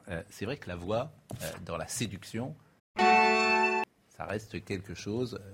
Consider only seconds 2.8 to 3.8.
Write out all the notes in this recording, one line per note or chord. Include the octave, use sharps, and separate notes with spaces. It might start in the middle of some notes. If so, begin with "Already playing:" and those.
A3 F#4 A5